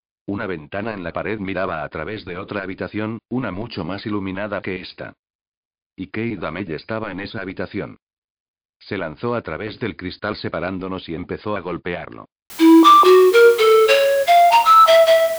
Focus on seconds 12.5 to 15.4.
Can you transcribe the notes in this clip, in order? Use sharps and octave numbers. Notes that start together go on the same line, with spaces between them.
E4
D6
F#4
A#4
A4
C#5
F5
A#5
E6
E5
E5